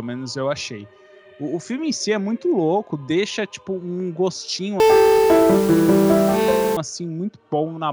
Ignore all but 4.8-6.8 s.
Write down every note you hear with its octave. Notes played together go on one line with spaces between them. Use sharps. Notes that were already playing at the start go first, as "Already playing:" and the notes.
Already playing: A4
G4
E4
G3
E3
G3
E4
A3 G4
C5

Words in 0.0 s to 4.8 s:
menos eu achei. O, o filme em si é muito louco, deixa tipo um gostinho